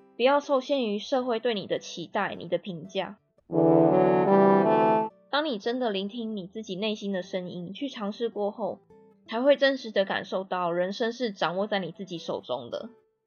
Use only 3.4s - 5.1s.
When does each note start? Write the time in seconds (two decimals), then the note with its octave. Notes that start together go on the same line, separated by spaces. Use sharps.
3.51 E2 D3 E3
3.88 F#3
4.26 D2 C3 E3 G3
4.63 A3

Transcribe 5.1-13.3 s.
当你真的聆听你自己内心的声音，去尝试过后，才会真实的感受到人生是掌握在你自己手中的。